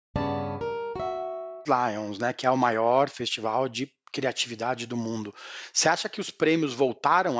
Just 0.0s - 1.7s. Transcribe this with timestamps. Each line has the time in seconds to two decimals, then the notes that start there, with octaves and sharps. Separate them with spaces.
0.16 G2 C#3 B3 C#4 D5 A5
0.61 A#4
0.96 F#4 E5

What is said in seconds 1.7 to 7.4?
Lions, né, que é o maior festival de criatividade do mundo. Você acha que os prêmios voltaram